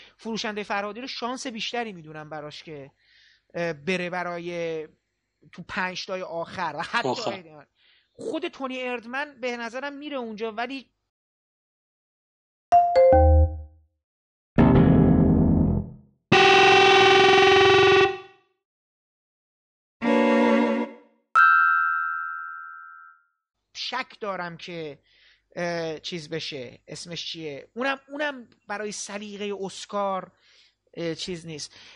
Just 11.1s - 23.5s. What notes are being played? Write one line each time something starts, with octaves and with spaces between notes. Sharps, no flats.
F5
C5
D#2
A#1 D#2 C3
F1 E3 G#3
F#4 G4
A#3 D4 F#4 B4 C#5
E6 F6 G6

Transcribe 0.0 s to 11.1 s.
فروشنده فرهادی رو شانس بیشتری می‌دونم براش که بره برای تو پنج تای آخر و حتی آخر. خود تونی اردمن به نظرم میره اونجا ولی